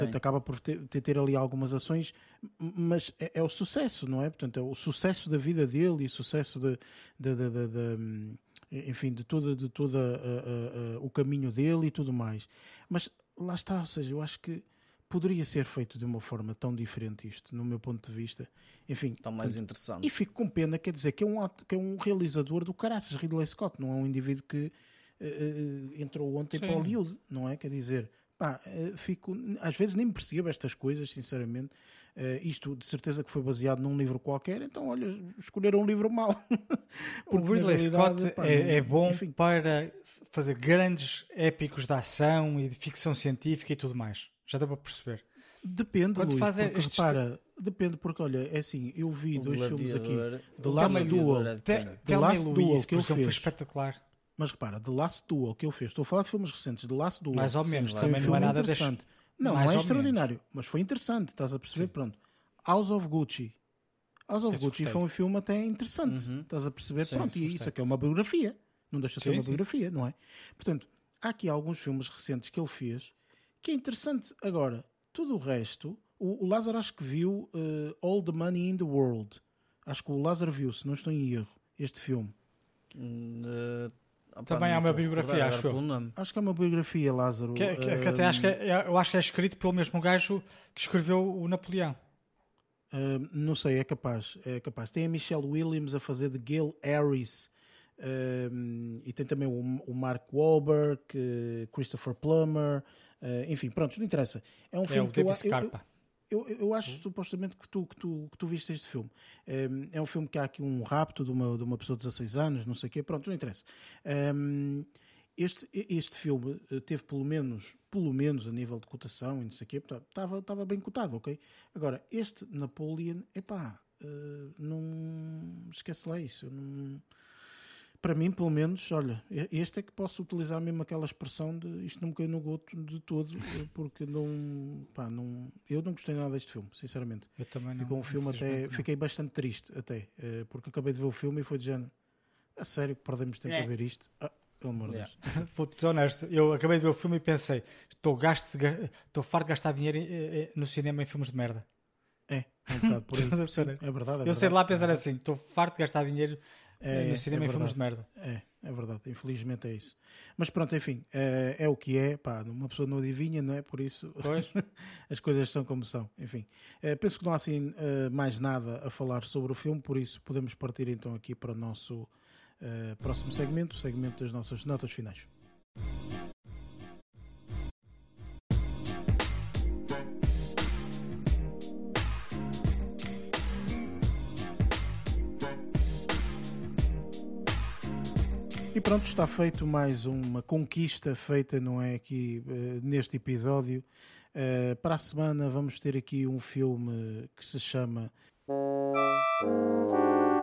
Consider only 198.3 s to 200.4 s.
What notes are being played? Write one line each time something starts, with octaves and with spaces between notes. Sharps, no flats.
C#3
E5 D6
G#2 A#3
D4 F#4 G4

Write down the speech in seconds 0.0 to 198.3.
Portanto, acaba por ter, ter, ali algumas ações, mas é, é o sucesso, não é? Portanto, é o sucesso da vida dele e o sucesso de, de, de, de- de- enfim, de todo, de todo o caminho dele e tudo mais. Mas lá está, ou seja, eu acho que poderia ser feito de uma forma tão diferente isto, no meu ponto de vista. Enfim, Tão mais portanto, interessante. e fico com pena, quer dizer, que é um, ato- que é um realizador do caraças, Ridley Scott, não é um indivíduo que eh, entrou ontem para Hollywood, não é? Quer dizer, pá, eh, fico, às vezes nem percebo estas coisas, sinceramente. Eh, isto de certeza que foi baseado num livro qualquer, então olha, escolheram um livro mau. O Ridley Scott pá, é, não- é bom enfim, para fazer grandes épicos de ação e de ficção científica e tudo mais. Já dá para perceber. Depende, Quando Luís, faz porque estes- repara, depende porque olha, é assim, eu vi O dois filmes aqui, The Last Duel? Thelma Last Duel que ele exemplo, foi espetacular. mas repara, The Last Duel que ele fez, estou a falar de filmes recentes, The Last Duel, Mais ou menos, Sim, foi um também não é filme nada deste. interessante. Não, Mais não é extraordinário, mas foi interessante, estás a perceber? Pronto. House of Gucci. House of Esse Gucci gostei. foi um filme até interessante, estás a perceber? Sim, Pronto, e gostei. isso aqui é uma biografia, não deixa de ser Sim, uma sim, biografia, não é? Portanto, há aqui alguns filmes recentes que ele fez que é interessante. Agora, tudo o resto, o, o Lázaro acho que viu eh, All the Money in the World. Acho que o Lázaro viu, se não estou em erro, este filme. Eh, opá, Também há uma biografia, acho eu. Acho que é uma biografia, Lázaro. Que, que- que até acho que é, eu acho que é escrito pelo mesmo gajo que escreveu o Napoleão. ahm, não sei, é capaz, é capaz. Tem a Michelle Williams a fazer de Gail Harris. e tem também o, o Mark Wahlberg, eh, Christopher Plummer, eh, enfim, pronto, não interessa. É um É filme o que eu, David eu, eu, Scarpa. eu, eu acho supostamente que tu, que, tu, que tu viste este filme. Um, é um filme que há aqui um rapto de uma, de uma pessoa de 16 anos, não sei o quê, pronto, não interessa. Um, este, este filme eh, teve pelo menos, pelo menos a nível de cotação e não sei o quê, estava, estava bem cotado, ok? Agora, este Napoleon, epá, eh, não esquece lá isso, eu não para mim, pelo menos, olha, este é que posso utilizar mesmo aquela expressão de isto não me caiu no goto de todo, porque não, pá, não, eu não gostei nada deste filme, sinceramente. Eu também não. Ficou um filme até, não. fiquei bastante triste até, eh, porque acabei de ver o filme e foi de género, a sério que perdemos tempo É. a ver isto? Ah, pelo amor de. Deus. Vou-te honesto, eu acabei de ver o filme e pensei, estou, gasto de estou farto de gastar dinheiro eh, eh, no cinema em filmes de merda. É, é um Sim, é verdade, é eu sei de lá verdade. pensar assim, estou farto de gastar dinheiro eh, É, no cinema é em filmes de merda. É, é verdade, infelizmente é isso. Mas pronto, enfim, é, é o que é, pá, uma pessoa não adivinha, não é? Por isso as coisas são como são. Enfim, Eh, penso que não há assim eh, mais nada a falar sobre o filme, por isso podemos partir então aqui para o nosso próximo segmento, o segmento das nossas notas finais. E pronto, está feito mais uma conquista feita, não é? Aqui eh, neste episódio. Eh, para a semana vamos ter aqui um filme que se chama